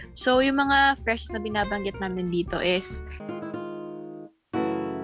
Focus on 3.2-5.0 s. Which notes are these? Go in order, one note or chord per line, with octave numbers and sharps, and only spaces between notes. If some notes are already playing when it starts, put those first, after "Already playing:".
Already playing: D#3 G#3 C4
F4
E4
F4
F#2 C#3 E3 A3 E4 F#4